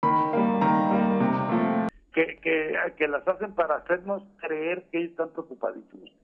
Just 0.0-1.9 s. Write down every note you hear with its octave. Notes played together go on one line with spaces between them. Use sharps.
D#3 B5
G3 A#3
D#3 A#5
G3 A#3
C3
F3 A3